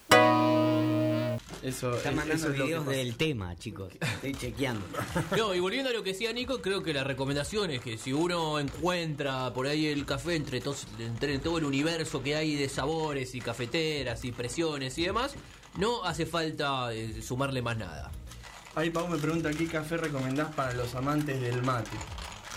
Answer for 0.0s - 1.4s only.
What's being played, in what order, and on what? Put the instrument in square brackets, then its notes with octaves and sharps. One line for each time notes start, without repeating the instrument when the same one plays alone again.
[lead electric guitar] A#2 [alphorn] D#4 [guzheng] B4 C#5 F#5 [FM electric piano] D#5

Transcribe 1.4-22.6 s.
eso, Está eso mandando es lo que videos del tema, chicos. Estoy chequeando. No, y volviendo a lo que decía Nico, creo que la recomendación es que si uno encuentra por ahí el café entre, tos- entre todo el universo que hay de sabores y cafeteras y presiones y demás, no hace falta eh, sumarle más nada. Ahí Pau me pregunta qué café recomendás para los amantes del mate.